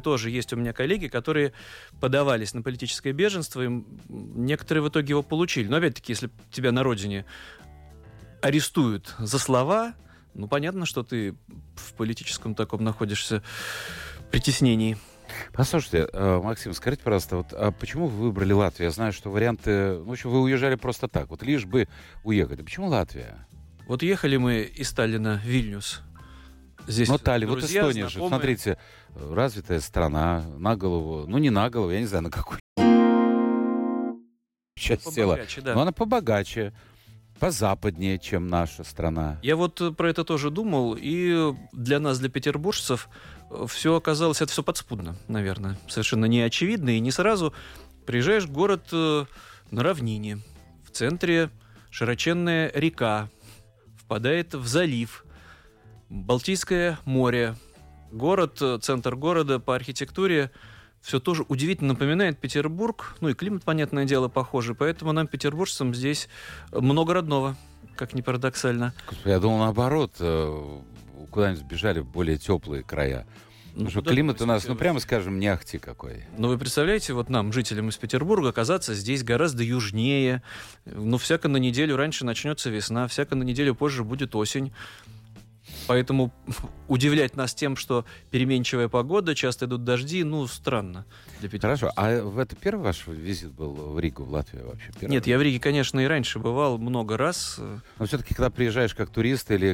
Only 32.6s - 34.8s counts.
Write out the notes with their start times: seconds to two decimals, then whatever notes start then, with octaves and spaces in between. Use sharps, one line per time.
32.77 A#3 C4 D#4 F4 A#4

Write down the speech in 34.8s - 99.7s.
часть побогаче, тела, да. но она побогаче позападнее, чем наша страна. Я вот э, про это тоже думал, и для нас, для петербуржцев, э, все оказалось, это все подспудно, наверное, совершенно не очевидно, и не сразу приезжаешь в город э, на равнине, в центре широченная река, впадает в залив, Балтийское море, город, центр города по архитектуре все тоже удивительно напоминает Петербург. Ну и климат, понятное дело, похожий. Поэтому нам, петербуржцам, здесь много родного, как ни парадоксально. Я думал наоборот, э, куда-нибудь сбежали в более теплые края. Потому ну, что климат у нас, ну прямо скажем, не ахти какой. Ну вы представляете, вот нам, жителям из Петербурга, оказаться здесь гораздо южнее. Ну всяко на неделю раньше начнется весна, всяко на неделю позже будет осень. Поэтому удивлять нас тем, что переменчивая погода, часто идут дожди, ну, странно для Хорошо, а в это первый ваш визит был в Ригу, в Латвию вообще? Первый? Нет, я в Риге, конечно, и раньше бывал много раз. Но все-таки, когда приезжаешь как турист или